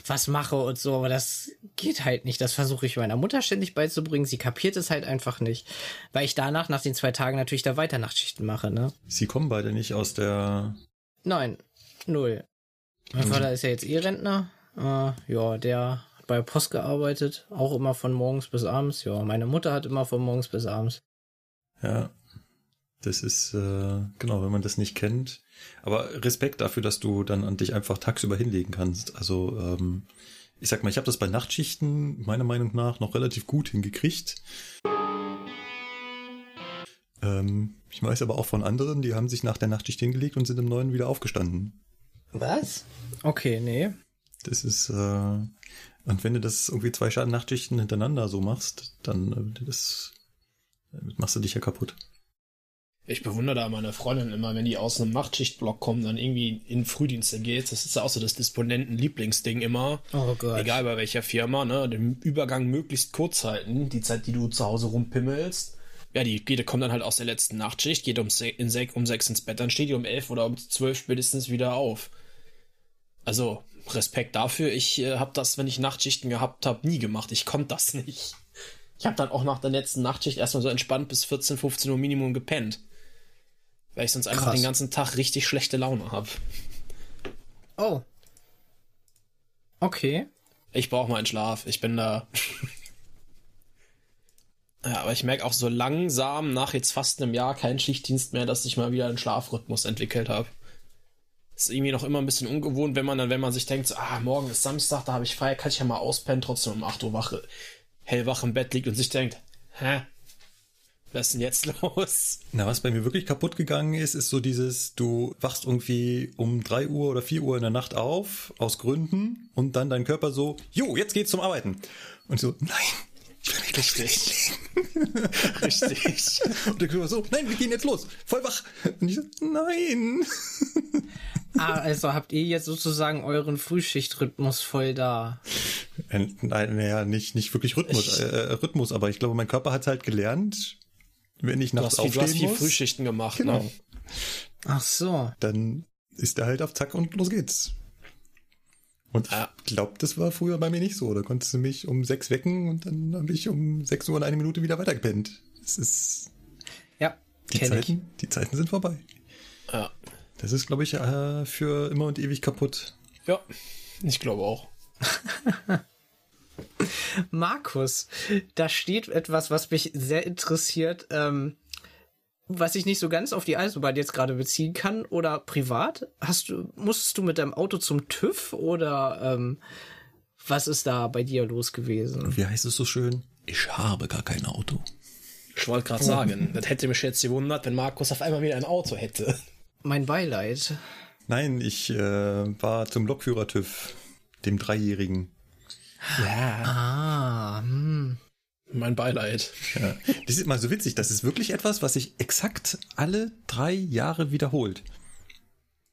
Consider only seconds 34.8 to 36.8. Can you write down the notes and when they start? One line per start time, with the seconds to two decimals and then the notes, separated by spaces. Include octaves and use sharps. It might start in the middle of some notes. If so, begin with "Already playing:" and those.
34.85 G2 G#4
35.47 B3
36.57 F3 E4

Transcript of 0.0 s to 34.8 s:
was mache und so, aber das geht halt nicht. Das versuche ich meiner Mutter ständig beizubringen. Sie kapiert es halt einfach nicht, weil ich danach, nach den zwei Tagen, natürlich da weiter Nachtschichten mache, ne? Sie kommen beide nicht aus der... Nein, null. Mein mhm. Vater ist ja jetzt eh Rentner. Äh, ja, der hat bei Post gearbeitet, auch immer von morgens bis abends. Ja, meine Mutter hat immer von morgens bis abends. Ja, das ist, äh, genau, wenn man das nicht kennt. Aber Respekt dafür, dass du dann an dich einfach tagsüber hinlegen kannst. Also, ähm, ich sag mal, ich habe das bei Nachtschichten meiner Meinung nach noch relativ gut hingekriegt.